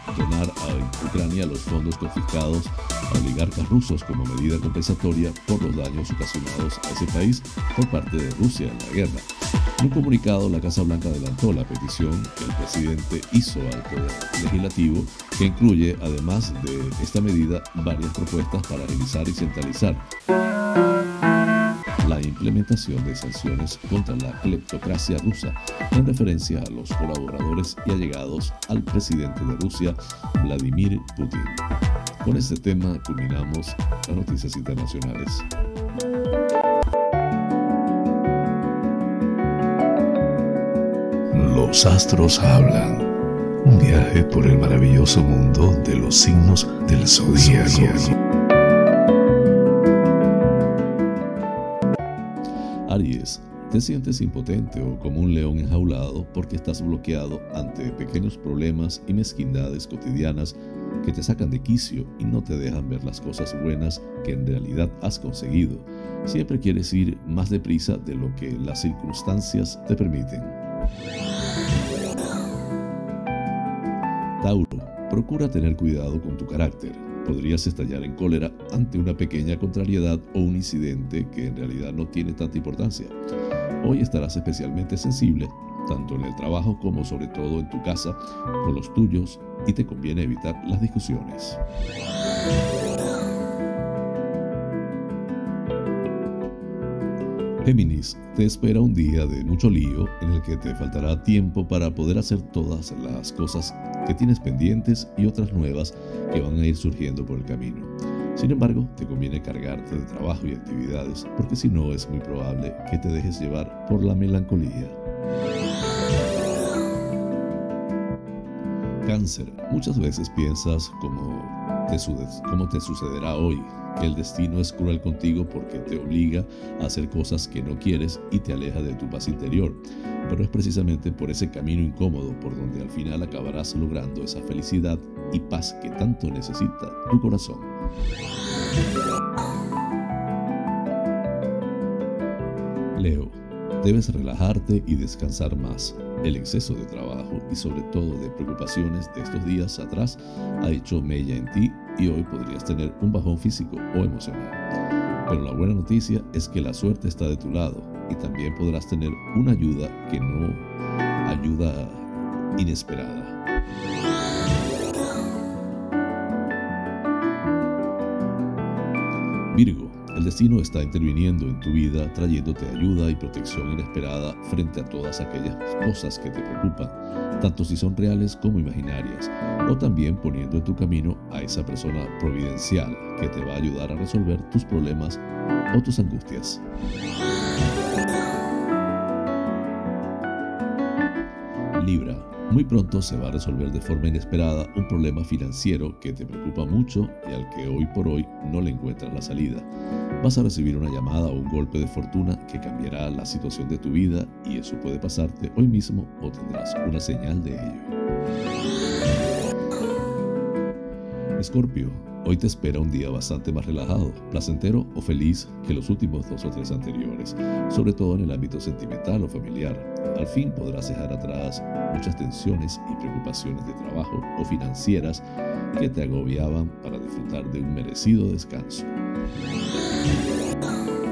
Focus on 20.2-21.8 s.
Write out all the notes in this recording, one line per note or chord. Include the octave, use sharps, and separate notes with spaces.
F#3 A3
G#3
F3 G3
E3 A3
A3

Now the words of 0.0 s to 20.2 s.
donar a Ucrania los fondos confiscados a oligarcas rusos como medida compensatoria por los daños ocasionados a ese país por parte de Rusia en la guerra. En un comunicado, la Casa Blanca adelantó la petición que el presidente hizo al Poder Legislativo, que incluye, además de esta medida, varias propuestas para agilizar y centralizar